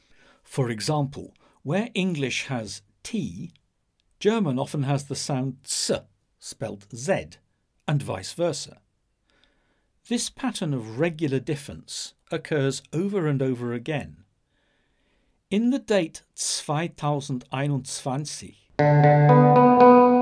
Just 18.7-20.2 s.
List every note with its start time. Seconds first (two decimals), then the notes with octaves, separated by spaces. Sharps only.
18.79 D3
19.04 D3
19.29 B3
19.56 B3
19.80 B3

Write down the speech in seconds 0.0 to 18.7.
For example, where English has T, German often has the sound s, spelt z, and vice versa. This pattern of regular difference occurs over and over again. In the date 2021,